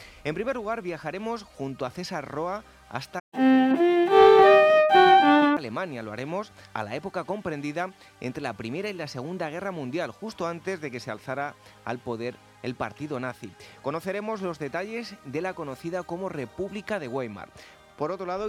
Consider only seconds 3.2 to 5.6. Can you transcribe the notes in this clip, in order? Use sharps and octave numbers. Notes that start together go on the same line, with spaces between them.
C4
F4
G4 A4
D#5
F#4 G5
D4